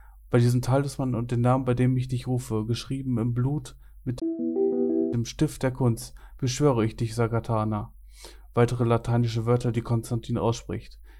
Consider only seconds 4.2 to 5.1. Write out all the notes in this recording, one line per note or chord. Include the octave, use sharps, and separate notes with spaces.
E4
B3
G4
B3
E4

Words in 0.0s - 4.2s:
Bei diesem Talisman und den Namen, bei dem ich dich rufe, geschrieben im Blut mit